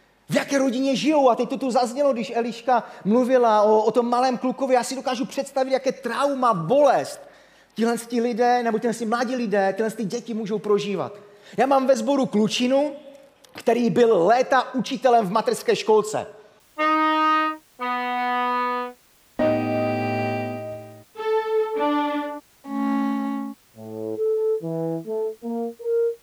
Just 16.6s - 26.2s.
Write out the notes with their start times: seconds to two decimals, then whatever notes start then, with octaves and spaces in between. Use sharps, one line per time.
16.79 D#4
17.82 B3
19.39 A2 B3 D#4 G4 D#5
21.17 A4
21.77 D4
22.67 A3 C#4
23.77 A2
24.17 A4
24.63 E3
25.07 A3
25.43 A#3
25.81 A#4